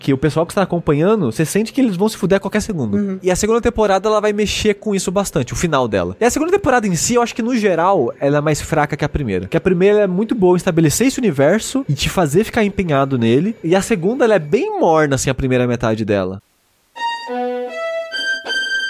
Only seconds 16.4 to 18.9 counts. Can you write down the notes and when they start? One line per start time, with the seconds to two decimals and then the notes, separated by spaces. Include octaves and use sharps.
16.98 A#5
17.31 B3
17.70 E5
18.13 G6
18.47 G6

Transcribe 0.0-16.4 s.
Que o pessoal que está acompanhando, você sente que eles vão se fuder a qualquer segundo. Uhum. E a segunda temporada, ela vai mexer com isso bastante, o final dela. E a segunda temporada em si, eu acho que no geral, ela é mais fraca que a primeira. Que a primeira é muito boa em estabelecer esse universo e te fazer ficar empenhado nele. E a segunda, ela é bem morna, assim, a primeira metade dela.